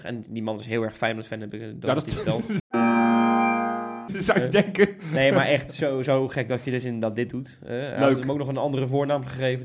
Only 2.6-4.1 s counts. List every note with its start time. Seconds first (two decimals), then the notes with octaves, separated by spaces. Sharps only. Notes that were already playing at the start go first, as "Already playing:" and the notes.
2.74 A#2 G#3 A#3 G5